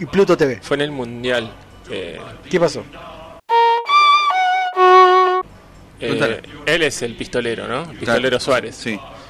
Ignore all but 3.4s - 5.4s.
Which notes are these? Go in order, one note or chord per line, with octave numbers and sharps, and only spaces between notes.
A#4
D6
F#5
F#4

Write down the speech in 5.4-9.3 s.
eh, él es el pistolero, ¿no? El pistolero Claro. Suárez. Sí.